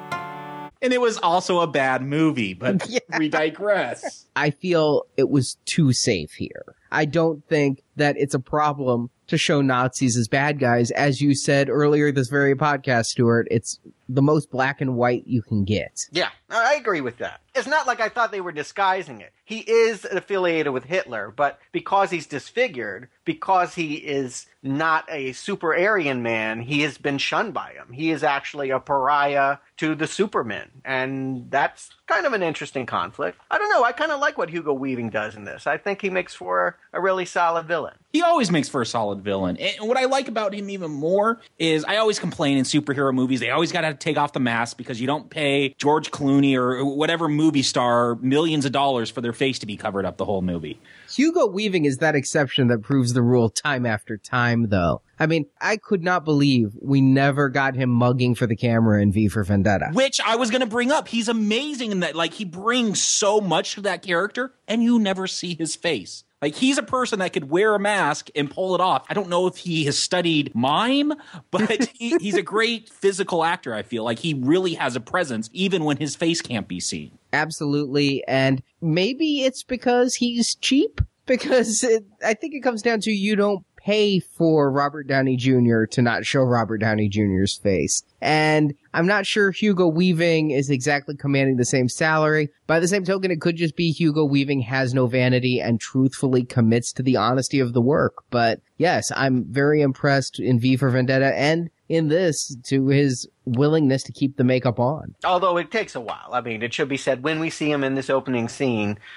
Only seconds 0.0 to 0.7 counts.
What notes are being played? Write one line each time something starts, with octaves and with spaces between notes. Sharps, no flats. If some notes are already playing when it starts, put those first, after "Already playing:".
Already playing: D3 F#3 D4
F4